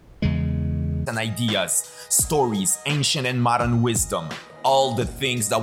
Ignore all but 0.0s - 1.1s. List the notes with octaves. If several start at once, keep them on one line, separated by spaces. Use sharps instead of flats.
E2 C#3 G#3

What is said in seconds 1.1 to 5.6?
and ideas, stories, ancient and modern wisdom, all the things that